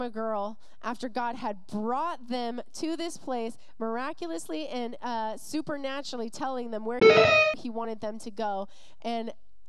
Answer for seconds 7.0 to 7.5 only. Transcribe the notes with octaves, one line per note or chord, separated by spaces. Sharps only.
A4
D#5
E5
D#5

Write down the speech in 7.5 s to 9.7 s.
He wanted them to go and